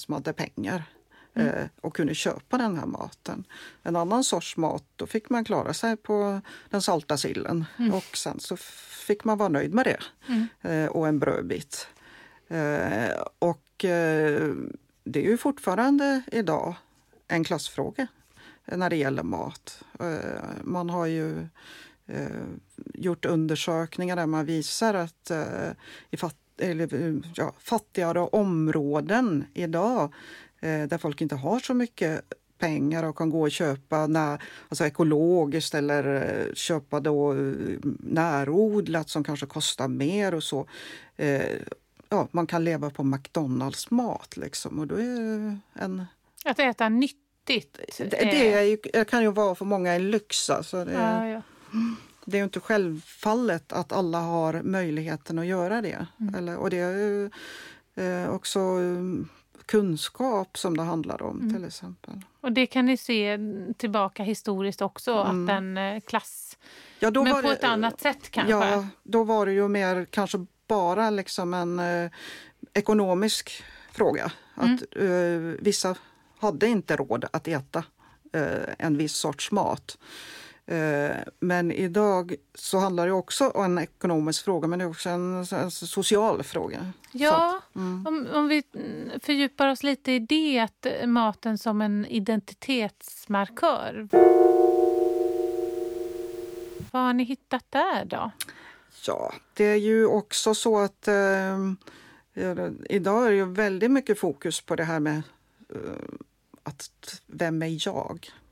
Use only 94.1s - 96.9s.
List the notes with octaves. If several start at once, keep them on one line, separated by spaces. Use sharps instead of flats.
F4 F#4 A4 A#4 D#5 F#5